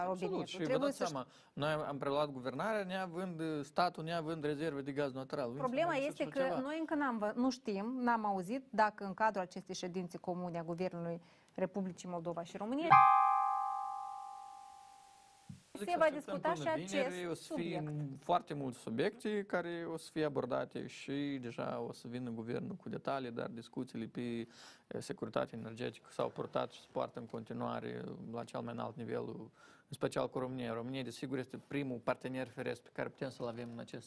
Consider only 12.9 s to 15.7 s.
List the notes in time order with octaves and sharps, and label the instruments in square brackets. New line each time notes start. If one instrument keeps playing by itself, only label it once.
[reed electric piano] G5 G#5 C6 D6 D#6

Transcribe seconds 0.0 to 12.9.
robinetul. Și trebuie vă dați să seama, noi am preluat guvernarea neavând statul, neavând rezerve de gaz natural. Problema este că ceva. noi încă n-am, nu știm, n-am auzit dacă în cadrul acestei ședințe comune a Guvernului Republicii Moldova și România